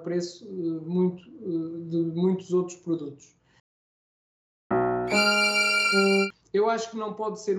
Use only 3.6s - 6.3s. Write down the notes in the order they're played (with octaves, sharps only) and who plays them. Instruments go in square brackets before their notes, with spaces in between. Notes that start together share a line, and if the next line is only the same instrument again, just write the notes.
[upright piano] B1
[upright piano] G#3 [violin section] F6 D7
[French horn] G3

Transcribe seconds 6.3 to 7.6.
Eu acho que não pode ser